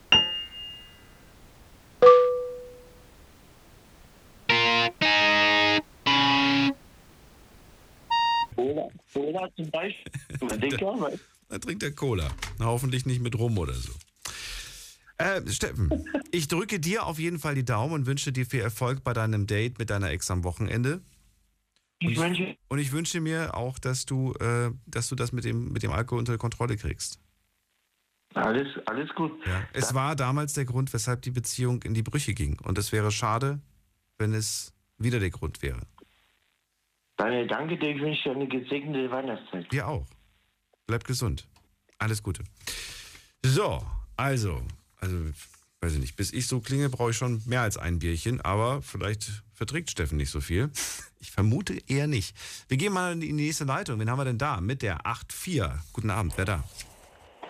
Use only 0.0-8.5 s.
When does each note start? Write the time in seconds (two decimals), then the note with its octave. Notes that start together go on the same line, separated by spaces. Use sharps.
0.12 F7
2.02 B4 D6
4.50 F4 A#4
5.02 D#4 G#4
6.07 C#4 B5
8.11 A#5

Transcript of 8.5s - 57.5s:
Cola, Cola zum Beispiel. Weil Dann trinkt er Cola. Na, hoffentlich nicht mit Rum oder so. Äh, Steffen, ich drücke dir auf jeden Fall die Daumen und wünsche dir viel Erfolg bei deinem Date mit deiner Ex am Wochenende. ich wünsche Und ich wünsche mir auch, dass du, äh, dass du das mit dem, mit dem Alkohol unter Kontrolle kriegst. alles, alles gut. Ja. Es war damals der Grund, weshalb die Beziehung in die Brüche ging. Und es wäre schade, wenn es wieder der Grund wäre. Daniel, danke dir. Ich wünsche dir eine gesegnete Weihnachtszeit. Dir auch. Bleib gesund. Alles Gute. So, also, also, weiß ich nicht, bis ich so klinge, brauche ich schon mehr als ein Bierchen, aber vielleicht verträgt Steffen nicht so viel. Ich vermute eher nicht. Wir gehen mal in die nächste Leitung. Wen haben wir denn da? Mit der 8.4. Guten Abend, wer da?